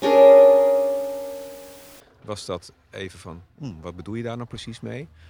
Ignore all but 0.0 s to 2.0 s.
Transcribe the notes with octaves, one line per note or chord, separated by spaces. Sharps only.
C#4 D4 G#4 A#4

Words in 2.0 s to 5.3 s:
was dat even van, hmm, wat bedoel je daar nou precies mee?